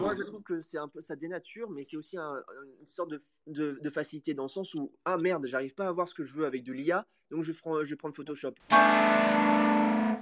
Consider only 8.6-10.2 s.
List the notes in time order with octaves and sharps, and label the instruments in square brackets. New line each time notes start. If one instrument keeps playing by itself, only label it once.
[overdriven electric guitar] A3 B3 [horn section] D4 [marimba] G#5 C#6 G6